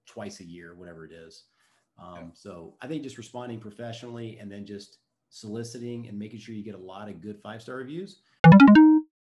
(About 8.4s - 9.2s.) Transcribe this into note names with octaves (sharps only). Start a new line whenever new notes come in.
E3
G3
C#4
G#3
D#4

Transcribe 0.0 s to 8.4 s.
twice a year, whatever it is. Um, yeah. So I think just responding professionally and then just soliciting and making sure you get a lot of good five star reviews